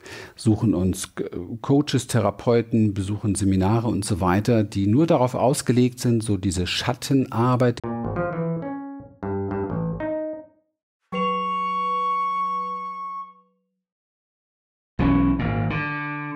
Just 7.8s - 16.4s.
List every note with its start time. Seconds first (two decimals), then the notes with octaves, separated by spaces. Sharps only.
7.84 A#2
8.05 G#1
8.16 F3
8.33 E3
8.62 C#4
9.23 G2
9.51 G2
9.70 A1
10.00 D#4
11.12 F#3 B4 C#6 F7
14.99 B1 E3 F#3 C#4
15.39 G#1 A#2
15.70 D3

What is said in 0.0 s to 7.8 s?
suchen uns Coaches, Therapeuten, besuchen Seminare und so weiter, die nur darauf ausgelegt sind, so diese Schattenarbeit,